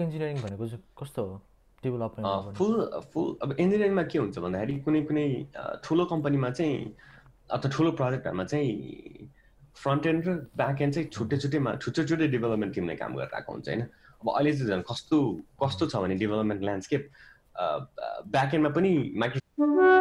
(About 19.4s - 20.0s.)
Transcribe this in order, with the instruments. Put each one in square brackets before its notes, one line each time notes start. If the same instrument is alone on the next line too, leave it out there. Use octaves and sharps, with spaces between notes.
[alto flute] D4
F#4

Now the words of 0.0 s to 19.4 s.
इन्जिनियरिङ भनेको चाहिँ कस्तो हो? डेभलपमेन्ट फुल फुल अब इन्जिनियरिङमा के हुन्छ भन्दाखेरि कुनै कुनै ठुलो कम्पनीमा चाहिँ अथवा ठुलो प्रोजेक्टहरूमा चाहिँ फ्रन्ट एन्ड र ब्याक एन्ड चाहिँ छुट्टै छुट्टैमा छुट्टै छुट्टै डेभलपमेन्ट टिमले काम गरिरहेको हुन्छ होइन? अब अहिले चाहिँ झन् कस्तो कस्तो छ भने डेभलपमेन्ट ल्यान्डस्केप ब्याक एन्डमा पनि माइक्रो